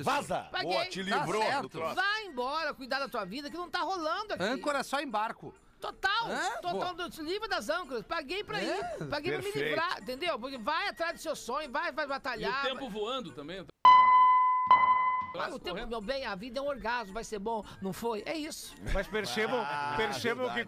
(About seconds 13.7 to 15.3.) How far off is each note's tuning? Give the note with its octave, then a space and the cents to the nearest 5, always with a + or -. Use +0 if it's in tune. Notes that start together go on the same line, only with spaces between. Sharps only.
B5 +35
B5 +40